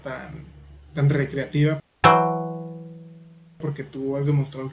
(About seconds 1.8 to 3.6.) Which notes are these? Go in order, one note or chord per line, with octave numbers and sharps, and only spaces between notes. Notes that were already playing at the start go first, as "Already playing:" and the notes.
E3 F#3 C5 G5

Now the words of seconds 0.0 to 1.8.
tan, tan recreativa,